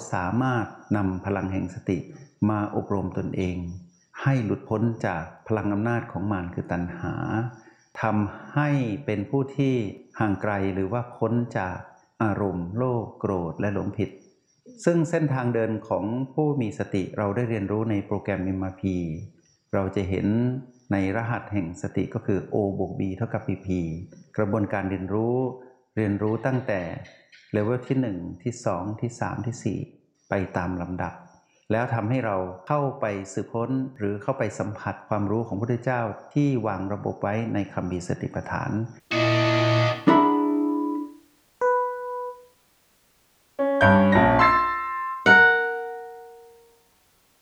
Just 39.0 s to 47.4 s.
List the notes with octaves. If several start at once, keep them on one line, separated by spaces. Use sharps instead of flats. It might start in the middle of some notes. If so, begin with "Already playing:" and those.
A#2 D4 E4 F#4 D#5
D4 E4 G#4 F#5 A#5 B5
B4
C#4
G2 C#4 G6
A#1 C#4 A#6
C6 E6 A6 C7
A#4 F#5